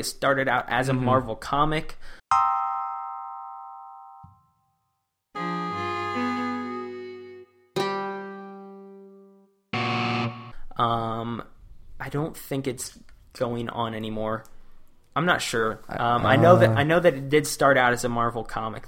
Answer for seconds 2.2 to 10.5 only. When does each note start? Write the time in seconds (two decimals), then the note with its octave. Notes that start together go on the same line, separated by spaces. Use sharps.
2.31 G5 A#5 C6 D#6 E6
5.36 F3 D4 G#4
5.74 G2 F4
6.14 B3
6.61 F#4
7.76 G3 G4
9.74 A#2 F#4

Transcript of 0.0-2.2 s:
It started out as a Marvel comic.